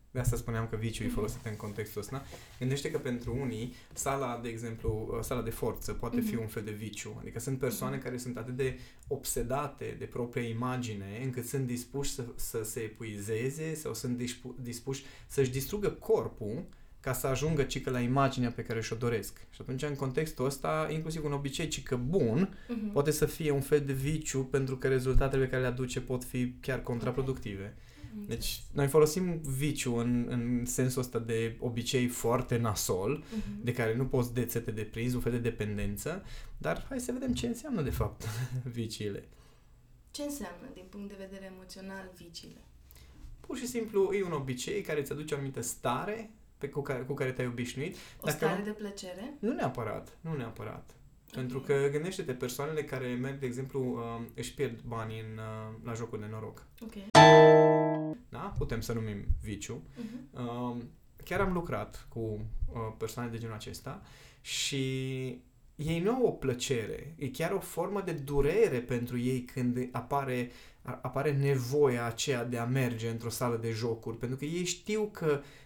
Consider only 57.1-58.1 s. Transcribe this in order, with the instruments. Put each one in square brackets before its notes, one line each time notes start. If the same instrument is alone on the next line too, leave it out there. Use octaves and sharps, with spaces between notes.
[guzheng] D#3 [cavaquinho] E4 A5